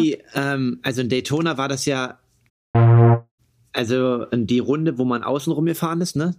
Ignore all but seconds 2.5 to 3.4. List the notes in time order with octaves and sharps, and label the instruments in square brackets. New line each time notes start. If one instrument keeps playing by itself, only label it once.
[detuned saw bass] A#2